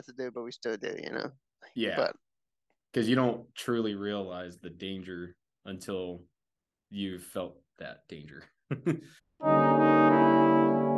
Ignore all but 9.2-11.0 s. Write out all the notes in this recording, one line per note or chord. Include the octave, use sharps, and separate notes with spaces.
D3 G3 A#3 C#4 D#4
D#4
E4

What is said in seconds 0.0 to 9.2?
to do, but we still do, you know? yeah. But Because you don't truly realize the danger until you've felt that danger.